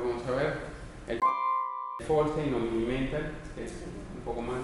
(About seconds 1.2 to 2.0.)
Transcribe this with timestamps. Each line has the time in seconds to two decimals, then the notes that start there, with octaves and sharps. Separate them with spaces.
1.22 C6
1.25 D6
1.28 B5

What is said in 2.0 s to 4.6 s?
Folstein o Minimental, que es un poco más